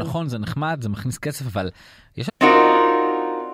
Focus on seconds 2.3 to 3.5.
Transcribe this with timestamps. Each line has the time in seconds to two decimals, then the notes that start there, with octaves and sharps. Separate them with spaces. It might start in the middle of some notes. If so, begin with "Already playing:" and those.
2.41 C4 D4 D#4 F4 F#4 A#4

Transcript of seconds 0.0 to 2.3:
נכון זה נחמד זה מכניס כסף אבל יש